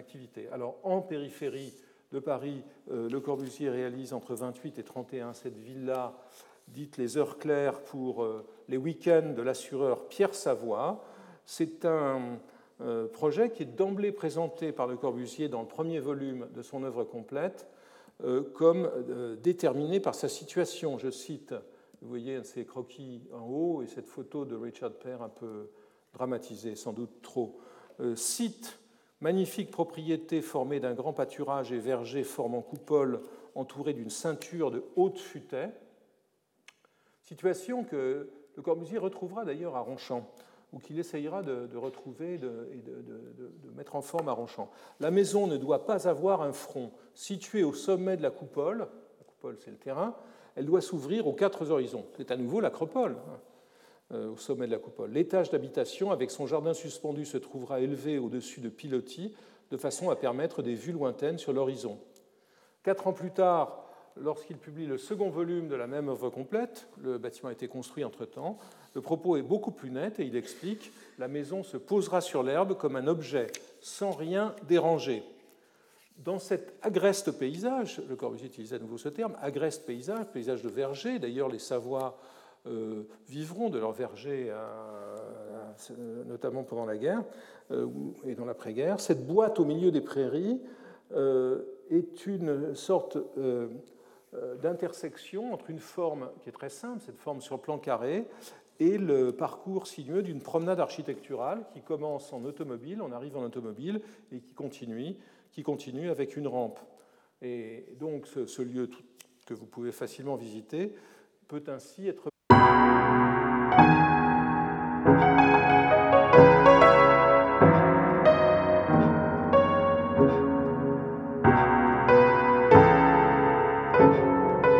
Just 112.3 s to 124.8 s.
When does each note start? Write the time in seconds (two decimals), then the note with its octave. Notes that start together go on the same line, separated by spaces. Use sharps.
112.50 C#2 B2 B5
113.72 F#5
113.78 E2 D#3 G#5
115.05 C#2 C#3 E3
115.22 F#5
115.38 G#5
115.54 G#5
115.69 F#5
115.91 D#5
116.13 C#5
116.33 C#2 C#3 E3 B4
116.66 C#5
116.81 E5
117.61 G#1 F#2 E3
118.25 D#5
118.88 F#1 E2 D#3
119.53 C#5
120.17 E2 C#3 E3
121.44 C#2 B2
122.08 B4
122.71 C#2 C#3 E3 A4
123.94 B4
123.99 G#1 F#2 C#3 A4
124.64 B4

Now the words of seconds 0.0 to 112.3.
activité. Alors, en périphérie de Paris, euh, Le Corbusier réalise entre 28 et 31 cette villa dite les heures claires pour les week-ends de l'assureur Pierre Savoie. C'est un projet qui est d'emblée présenté par Le Corbusier dans le premier volume de son œuvre complète comme déterminé par sa situation. Je cite vous voyez ces croquis en haut et cette photo de Richard Père un peu dramatisée, sans doute trop. Euh, site, magnifique propriété formée d'un grand pâturage et verger formant coupole entouré d'une ceinture de hautes futaies. Situation que le Corbusier retrouvera d'ailleurs à Ronchamp, ou qu'il essayera de, retrouver et de, mettre en forme à Ronchamp. La maison ne doit pas avoir un front situé au sommet de la coupole, la coupole c'est le terrain, elle doit s'ouvrir aux quatre horizons. C'est à nouveau l'acropole, hein, au sommet de la coupole. L'étage d'habitation, avec son jardin suspendu, se trouvera élevé au-dessus de pilotis, de façon à permettre des vues lointaines sur l'horizon. Quatre ans plus tard, lorsqu'il publie le second volume de la même œuvre complète, le bâtiment a été construit entre-temps, le propos est beaucoup plus net et il explique La maison se posera sur l'herbe comme un objet, sans rien déranger. Dans cet agreste paysage, le Corbusier utilise à nouveau ce terme, agreste paysage, paysage de verger, d'ailleurs les Savoies euh, vivront de leur verger, notamment pendant la guerre euh, et dans l'après-guerre. Cette boîte au milieu des prairies euh, est une sorte d'intersection entre une forme qui est très simple, cette forme sur plan carré, et le parcours sinueux d'une promenade architecturale qui commence en automobile, on arrive en automobile, et qui continue qui continue avec une rampe. Et donc ce, lieu que vous pouvez facilement visiter peut ainsi être